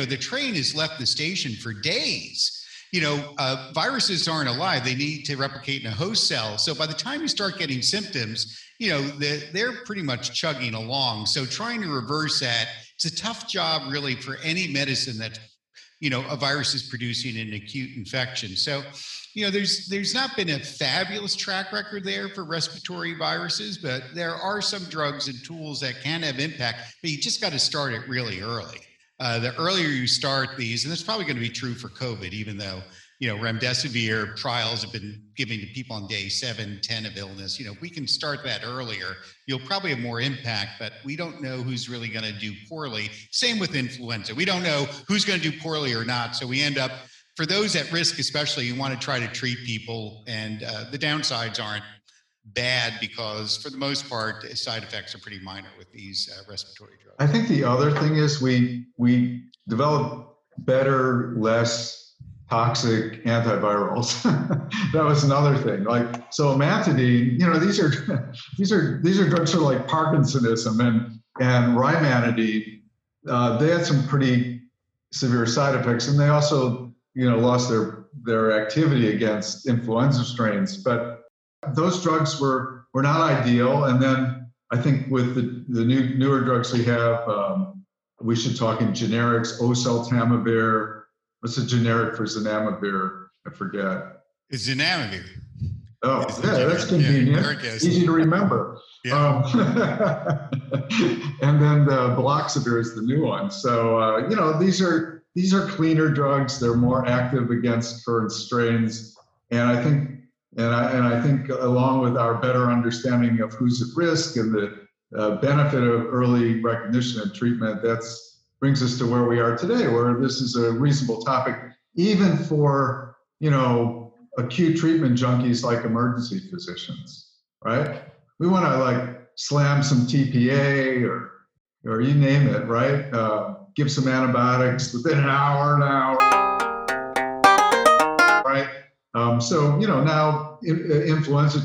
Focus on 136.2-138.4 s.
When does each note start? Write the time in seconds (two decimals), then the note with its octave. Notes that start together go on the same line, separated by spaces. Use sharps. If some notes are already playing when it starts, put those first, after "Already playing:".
Already playing: C3 G#4
136.32 G3
136.60 A#3
136.88 C3
137.16 C3
137.44 G3 G4
137.58 G#4
137.72 A#3 C5
137.86 D#5
138.00 D#3
138.19 F4
138.28 G#3